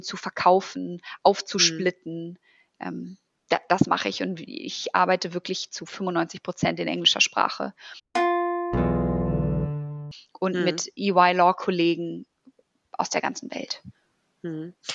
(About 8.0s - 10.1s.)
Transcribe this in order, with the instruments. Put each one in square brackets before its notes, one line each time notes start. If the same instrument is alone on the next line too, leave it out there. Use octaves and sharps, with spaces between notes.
[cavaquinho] F4
[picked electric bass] B1 E2 [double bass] G#3
[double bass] D3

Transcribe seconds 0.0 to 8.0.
zu verkaufen, aufzusplitten, hm ähm, da, das mache ich und ich arbeite wirklich zu 95 Prozent in englischer Sprache